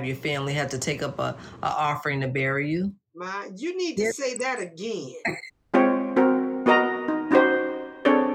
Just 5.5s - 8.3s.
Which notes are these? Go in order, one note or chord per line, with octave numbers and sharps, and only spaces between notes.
G#3 C4 F4 G4 C#5 G5
C4 F#4 A#4
B3 F#4 A#4 D#5 A#5
D#4
C#4 D#4 F#4 G4 C5
C4 D4 G#4 A4 C#5 D5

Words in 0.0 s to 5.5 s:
your family have to take up a, a offering to bury you. My, you need to say that again.